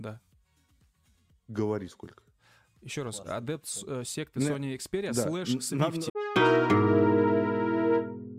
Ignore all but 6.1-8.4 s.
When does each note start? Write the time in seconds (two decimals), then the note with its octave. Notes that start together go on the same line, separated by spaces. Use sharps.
6.15 G#4
6.36 B2 D#4 E4 A#4
6.70 G#2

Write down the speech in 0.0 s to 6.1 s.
Да. Говори сколько. Еще раз. Адепт э, секты Не, Sony Xperia Да, слэш Swiftie.